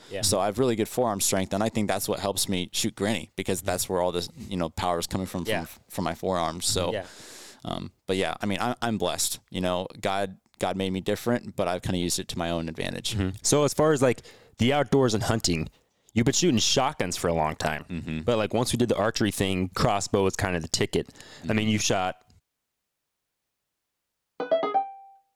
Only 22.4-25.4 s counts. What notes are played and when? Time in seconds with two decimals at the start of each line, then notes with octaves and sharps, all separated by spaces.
24.40 B4
24.51 E5
24.63 G#4
24.74 G5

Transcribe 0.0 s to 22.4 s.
Yeah. So I have really good forearm strength, and I think that's what helps me shoot granny because mm-hmm. that's where all this, you know, power is coming from Yeah. from, from my forearms. So, Yeah. um, but yeah, I mean, I, I'm blessed. You know, God, God made me different, but I've kind of used it to my own advantage. Mm-hmm. So as far as like the outdoors and hunting, you've been shooting shotguns for a long time. But like once we did the archery thing, crossbow was kind of the ticket. I mean, you shot